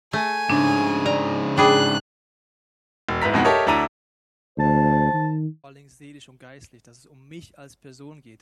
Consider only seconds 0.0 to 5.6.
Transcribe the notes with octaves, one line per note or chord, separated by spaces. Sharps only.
A3 G#5
G#2 C#3 D4
D5 A#5
D4 G#4 G5 B5 D6 F#6
E1
G#2 E4 B4 A#5 B6
D1 F2 B2 G#3 D#4 F#4
G4 A4 A#4 C#5 D#5 E5
D2 D4 E4 A4 A#5 D#7
D2 C5 A5
D#3